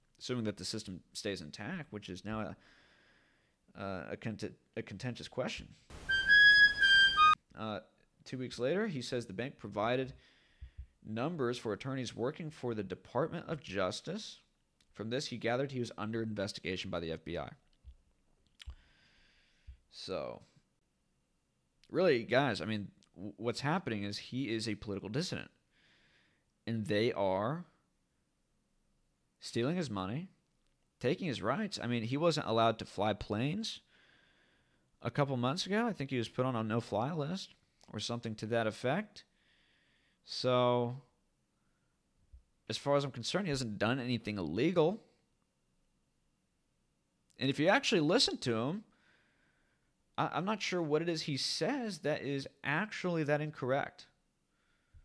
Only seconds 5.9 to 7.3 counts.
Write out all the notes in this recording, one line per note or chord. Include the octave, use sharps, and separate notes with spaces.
G6
G#6
G6
D#6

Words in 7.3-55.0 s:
Uh, two weeks later, he says the bank provided numbers for attorneys working for the Department of Justice. From this, he gathered he was under investigation by the FBI. So, really, guys, I mean, what's happening is he is a political dissident. And they are stealing his money, taking his rights. I mean, he wasn't allowed to fly planes a couple months ago. I think he was put on a no fly list or something to that effect. So, as far as I'm concerned, he hasn't done anything illegal. And if you actually listen to him, I- am not sure what it is he says that is actually that incorrect.